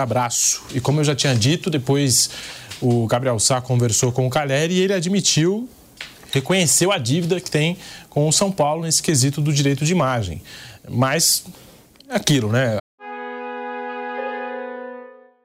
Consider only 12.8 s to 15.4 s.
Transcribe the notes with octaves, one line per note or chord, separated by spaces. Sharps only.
B3 G#4
A4 C5 A6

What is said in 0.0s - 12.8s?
Abraço. E como eu já tinha dito, depois o Gabriel Sá conversou com o Caleri e ele admitiu, reconheceu a dívida que tem com o São Paulo nesse quesito do direito de imagem. Mas é aquilo, né?